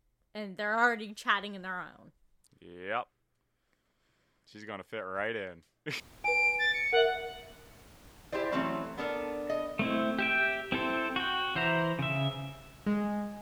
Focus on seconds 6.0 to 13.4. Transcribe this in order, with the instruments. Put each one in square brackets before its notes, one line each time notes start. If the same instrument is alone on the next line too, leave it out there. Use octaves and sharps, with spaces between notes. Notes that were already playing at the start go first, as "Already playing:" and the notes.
[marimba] B4 G#5 [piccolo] D7
[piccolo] A6
C#7
[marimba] A#4 E5 [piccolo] F#5
[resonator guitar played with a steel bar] E4 G4 G#4 C5 D5
E3 F#3 A3 C4 C#4
B3 D4 A4 A#4
D#5
[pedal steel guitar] A3 C4 E4
G4 E5 G5
C4 E4 A4 C5
F#4 G5
E3 C5 E5 A#5
C#3 E5
[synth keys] G#3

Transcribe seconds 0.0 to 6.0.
And they're already chatting in their own. Yep. She's gonna fit right in.